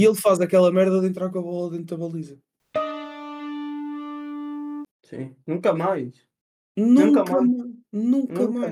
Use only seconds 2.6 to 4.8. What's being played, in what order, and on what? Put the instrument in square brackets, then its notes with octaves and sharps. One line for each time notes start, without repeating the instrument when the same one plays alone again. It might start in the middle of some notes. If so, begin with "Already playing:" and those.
[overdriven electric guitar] D4 D5 [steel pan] D#5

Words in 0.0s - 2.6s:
E ele faz aquela merda de entrar com a bola dentro da baliza.